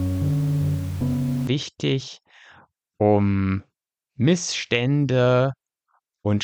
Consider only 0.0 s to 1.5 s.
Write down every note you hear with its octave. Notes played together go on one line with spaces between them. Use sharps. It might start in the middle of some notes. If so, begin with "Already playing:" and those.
Already playing: F#2 C#4
D3
F#2
C#3 B3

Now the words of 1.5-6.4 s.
wichtig, um Missstände und